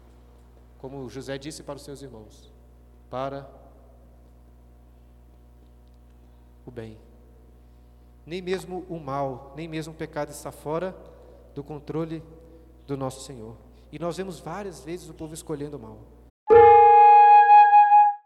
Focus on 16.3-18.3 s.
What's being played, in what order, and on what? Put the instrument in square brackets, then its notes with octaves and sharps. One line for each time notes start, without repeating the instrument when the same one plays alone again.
[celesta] A4 A#4 [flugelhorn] G#5